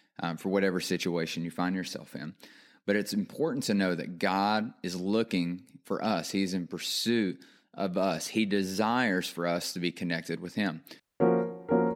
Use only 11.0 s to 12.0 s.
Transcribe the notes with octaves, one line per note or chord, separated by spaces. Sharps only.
F3 A#3 C#4 F#4 A#4
F3 A#3 C#4 F#4 A#4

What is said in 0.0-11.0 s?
um, for whatever situation you find yourself in. But it's important to know that God is looking for us. He's in pursuit of us. He desires for us to be connected with Him.